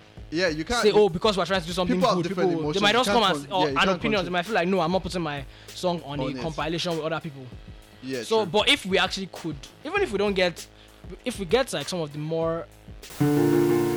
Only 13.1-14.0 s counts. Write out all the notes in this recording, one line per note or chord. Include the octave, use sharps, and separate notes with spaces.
D3
A#2
A#2
A#2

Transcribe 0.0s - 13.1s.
yeah, you can't say, oh, because we're trying to do something People good, people, they might just come and or yeah, you an opinion. They might feel like, no, I'm not putting my song on, On a it. compilation with other people. Yeah, so, true. but if we actually could, even if we don't get, if we get like some of the more